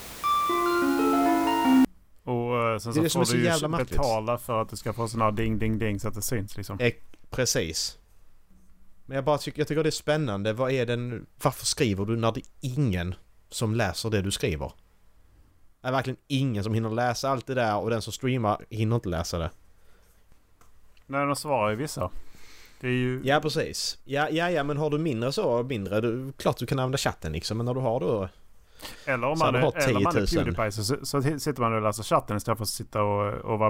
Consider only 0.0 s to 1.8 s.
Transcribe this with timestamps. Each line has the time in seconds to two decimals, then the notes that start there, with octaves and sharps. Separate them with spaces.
0.24 D6
0.49 F4
0.66 F6
0.82 C#4
0.99 A4
1.13 F5
1.26 E4
1.47 A#5
1.65 C4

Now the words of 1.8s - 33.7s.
Och eh, sen Det är det så som är får så du ju betala för att du ska få sån här ding ding ding så att det syns liksom. Eh, Precis. Men jag bara tycker, jag tycker det är spännande. Vad är den... Varför skriver du när det är ingen som läser det du skriver? Är verkligen ingen som hinner läsa allt det där och den som streamar hinner inte läsa det. Nej, de svarar ju vissa. Det är ju... Ja, precis. Ja, ja, ja men har du mindre så, mindre, du, klart du kan använda chatten liksom. Men när du har då... Eller om Så man, är, har eller om man är 10 000. Pewdiepie så, så sitter man och läser chatten istället för att sitta och, och vara